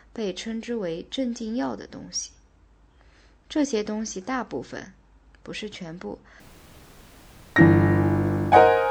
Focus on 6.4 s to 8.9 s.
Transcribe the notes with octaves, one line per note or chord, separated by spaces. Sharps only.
G1 E3 A#6
A#4 C5 D#5 F#5 G#5